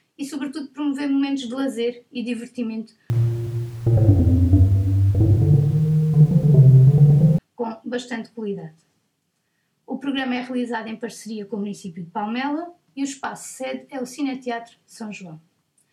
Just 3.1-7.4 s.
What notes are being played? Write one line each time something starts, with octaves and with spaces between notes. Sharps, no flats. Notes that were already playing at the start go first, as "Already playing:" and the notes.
Already playing: A#2
A#2
A2
G2
F2
G2
G2
A2
A#2
D3
D#3
D3
D#3
F3
D3
C3
D3
D#3
D#3
F3